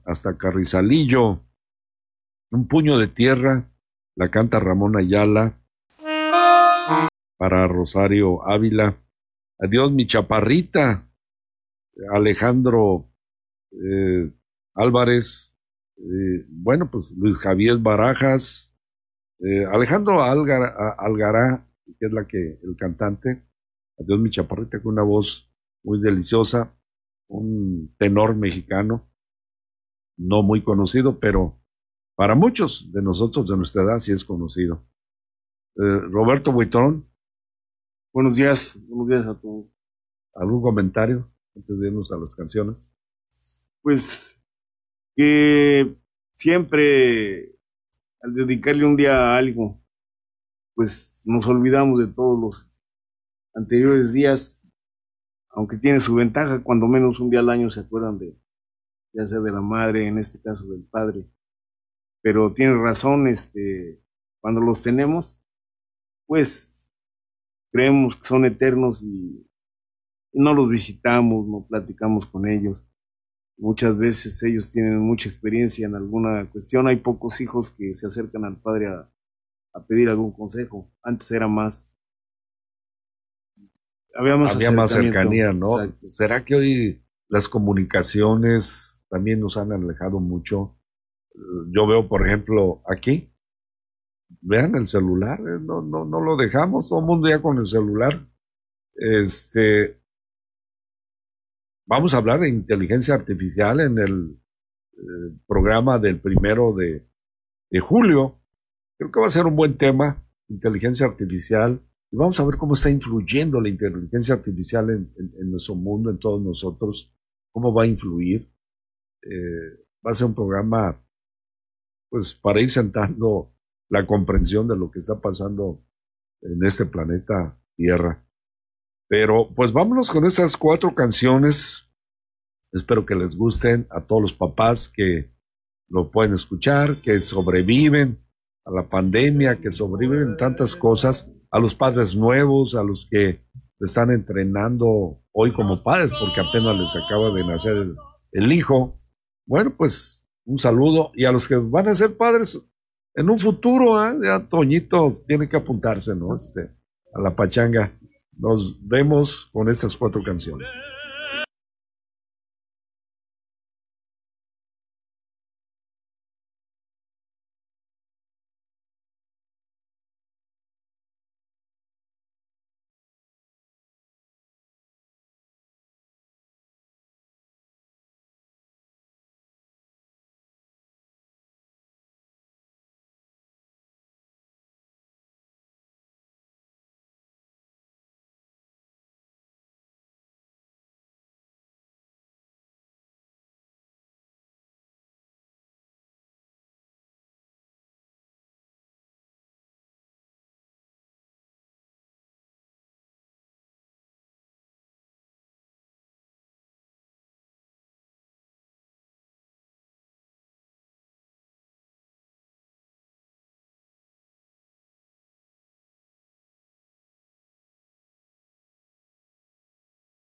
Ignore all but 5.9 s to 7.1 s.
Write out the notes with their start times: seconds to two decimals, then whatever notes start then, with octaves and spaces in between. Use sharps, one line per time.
6.02 D#4
6.32 F4 D#6
6.88 D#3 E3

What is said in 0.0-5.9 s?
hasta Carrizalillo, un puño de tierra, la canta Ramón Ayala,